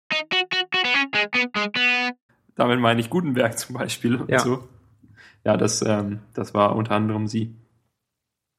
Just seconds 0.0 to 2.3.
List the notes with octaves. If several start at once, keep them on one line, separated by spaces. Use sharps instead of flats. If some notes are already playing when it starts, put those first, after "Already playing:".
D#4
F#4
F#4
F#4
B3
C#4
G#3
B3
G#3
B3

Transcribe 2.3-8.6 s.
damit meine ich Gutenberg zum Beispiel und ja. so. Ja, das, ähm, das war unter anderem sie.